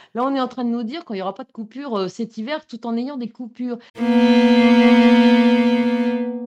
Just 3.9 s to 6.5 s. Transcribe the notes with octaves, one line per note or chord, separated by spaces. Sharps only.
A#3 B3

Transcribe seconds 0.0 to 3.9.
Là, on est en train de nous dire qu'il y aura pas de coupure, heu, cet hiver, tout en ayant des coupures.